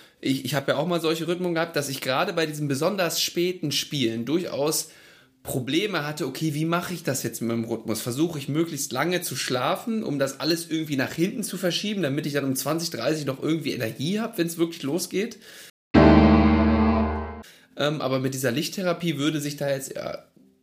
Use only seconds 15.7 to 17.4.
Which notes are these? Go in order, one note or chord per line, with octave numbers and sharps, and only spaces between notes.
D#2 A2 G#3 A3 E4 D5